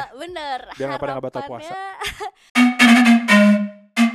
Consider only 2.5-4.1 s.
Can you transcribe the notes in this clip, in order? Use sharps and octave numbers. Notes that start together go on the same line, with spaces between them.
B3
B3
A#3
B3
A#3
G#3
A#3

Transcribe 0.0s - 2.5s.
Eh, Bener. Biar nggak pada nggak batal puasa. Harapannya-